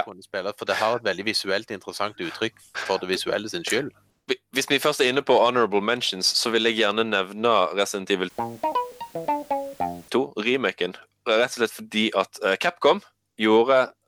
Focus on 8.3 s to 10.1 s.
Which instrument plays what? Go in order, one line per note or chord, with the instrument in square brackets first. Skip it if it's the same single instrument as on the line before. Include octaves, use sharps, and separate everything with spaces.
[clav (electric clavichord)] A#2
D#4
B4
A#5
E3
D4
C#4
F2